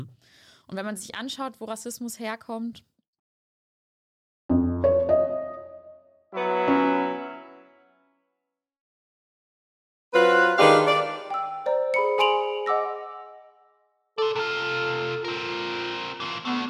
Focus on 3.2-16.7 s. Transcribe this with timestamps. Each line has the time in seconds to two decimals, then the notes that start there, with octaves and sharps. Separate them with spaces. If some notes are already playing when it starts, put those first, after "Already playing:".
4.49 F2
4.84 C#5
5.09 D#5
6.34 F#3 B3 E4
6.68 C#4
10.14 F#3 C4 F4 B4
10.58 D#3 G#3 D4 G4 B4 F5
10.87 D5
11.30 G5 E6
11.66 C5 D5 A#5
11.94 G#4 B5 C#7
12.18 G#4 G#5 C6 D7 F7 F#7
12.66 D#5 F#5 D6 E6 A#6
14.18 A4 D5 C6
14.36 C3 F4 A4
15.25 C4 F4 A#4
16.20 E3 F4
16.45 A3 B3 D4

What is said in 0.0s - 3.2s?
Mhm. Und wenn man sich anschaut, wo Rassismus herkommt,